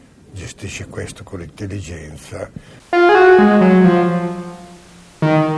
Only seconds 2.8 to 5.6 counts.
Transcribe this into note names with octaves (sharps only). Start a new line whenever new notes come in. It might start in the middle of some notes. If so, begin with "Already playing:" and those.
F4
G#4
F#4
G#3
F#3
F3
D#3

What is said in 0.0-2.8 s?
gestisce questo con intelligenza